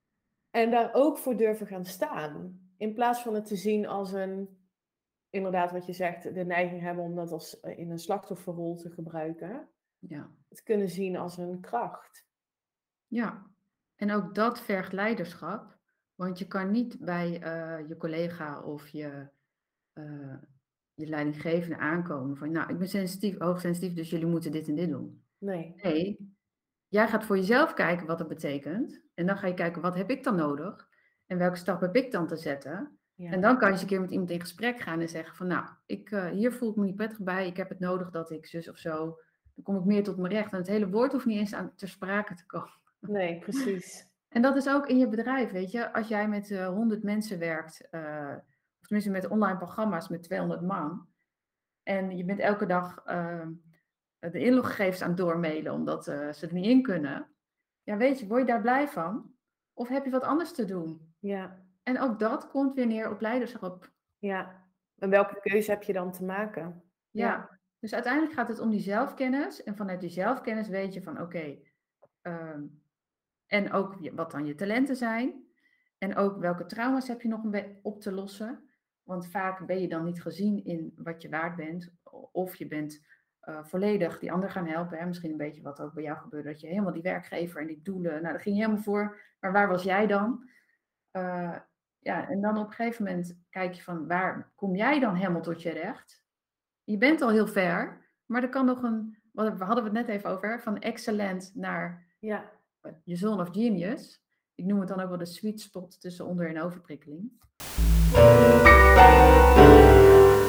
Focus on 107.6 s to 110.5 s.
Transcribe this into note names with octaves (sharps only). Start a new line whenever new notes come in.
A1
E2 A#2 D3 A#4 B4
C2 G4 D6 A#6 C#7
D#3 C4 A#4 F#5 A5
G#2 D3 A3 G4 E5 F#5